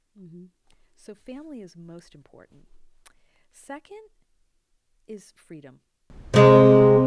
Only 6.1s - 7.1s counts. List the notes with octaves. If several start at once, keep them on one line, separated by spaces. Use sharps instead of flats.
C3 G#3